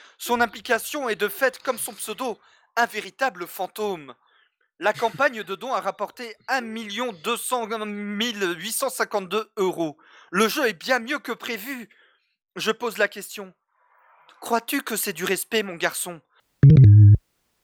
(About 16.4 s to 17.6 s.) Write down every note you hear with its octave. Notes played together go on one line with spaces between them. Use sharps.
C#3
D#3
C3
G#2